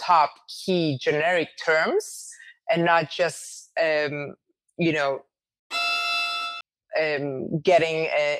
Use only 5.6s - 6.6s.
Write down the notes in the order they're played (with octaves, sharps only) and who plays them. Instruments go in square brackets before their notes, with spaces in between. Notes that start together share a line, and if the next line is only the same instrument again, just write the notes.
[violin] F5 E6